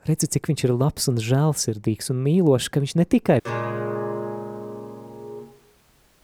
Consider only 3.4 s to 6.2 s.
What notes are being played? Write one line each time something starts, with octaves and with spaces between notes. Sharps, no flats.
A#2 C#3 E3 G#3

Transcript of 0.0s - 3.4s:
Redzi, cik viņš ir labs un žēlsirdīgs un mīlošs, ka viņš ne tikai